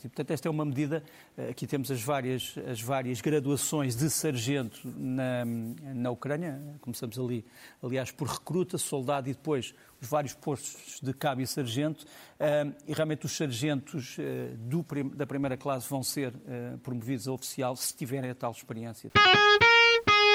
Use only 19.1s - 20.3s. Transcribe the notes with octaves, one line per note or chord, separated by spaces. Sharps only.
G#4
F#4
G#4
A#4
G#4